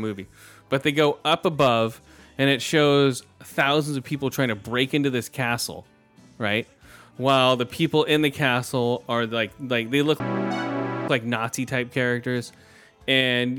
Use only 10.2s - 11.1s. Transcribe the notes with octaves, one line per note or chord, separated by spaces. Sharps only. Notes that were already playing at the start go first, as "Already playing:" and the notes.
Already playing: B2 G3 C#4 E4
F#5